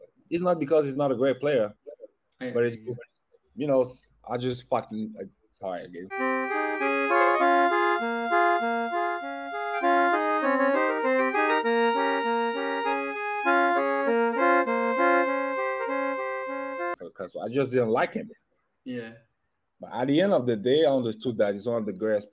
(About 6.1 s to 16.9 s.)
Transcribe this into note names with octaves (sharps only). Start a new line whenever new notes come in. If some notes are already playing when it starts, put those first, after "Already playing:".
Already playing: G4 G5
C4
D#4 G#4
C#4 G#4 G#5
F4 G#4 C#5 C#6
C5
C#5
D#5
C#4 F4 F5
F4 G#4
A#3
F4 G#4
A#3
F4 G#4
C#4
G#4
G5
C#4 F4 F5
D#4 G#4 D#5
C4 C#4 C#5
C#4 C#5
D#4 G4 C5
A#4
C4 C5
G4 G5
D#4 G4 G#4 G#5
A#4 A#5
A#3 A#4 A#5
C#4 G4
A#3
C#4 G4
C#4 G#4 G#5
G#4
C#4 F4 F5
C#4 G#4 C#5
A#3 A#4
A#4
C#4 F4 C5
A#3 C5
C#4 F4
C#4
G4
A#4
C#4 C5
G4
C#4
F4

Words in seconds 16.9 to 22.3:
for the word. I just didn't like him. yeah, But at the end of the day, I understood that he's one of the greatest